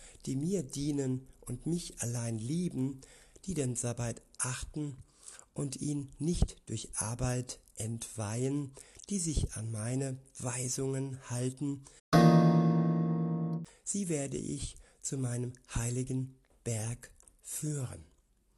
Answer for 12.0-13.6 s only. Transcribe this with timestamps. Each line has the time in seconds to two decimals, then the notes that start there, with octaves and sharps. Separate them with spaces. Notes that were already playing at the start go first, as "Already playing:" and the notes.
12.13 A1 A#2 D#3 D#4 D#5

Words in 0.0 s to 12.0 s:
die mir dienen und mich allein lieben, die den Sabbat achten und ihn nicht durch Arbeit entweihen, die sich an meine Weisungen halten,